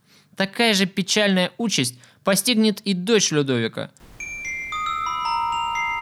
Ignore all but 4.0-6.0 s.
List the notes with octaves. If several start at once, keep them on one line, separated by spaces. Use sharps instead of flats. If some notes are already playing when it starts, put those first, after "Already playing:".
D7
C7
D#6
E6
B5
A#5
F7
C7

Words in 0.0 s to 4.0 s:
Такая же печальная участь постигнет и дочь Людовика,